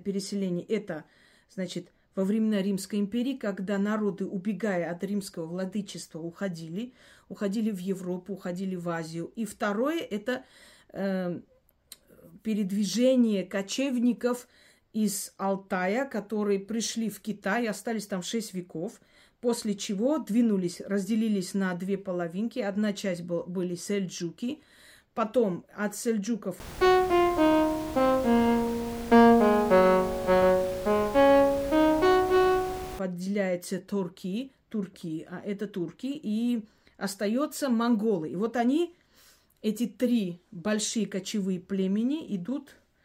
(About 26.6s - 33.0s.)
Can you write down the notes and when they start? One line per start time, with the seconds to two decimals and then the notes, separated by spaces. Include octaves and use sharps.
26.81 F#4
27.10 F4
27.38 D#4
27.96 C4
28.25 A#3
29.12 A#3
29.40 G#3
29.71 F#3
30.27 F#3
30.86 G#3
31.15 C#4
31.72 D#4
32.02 F#4
32.31 F#4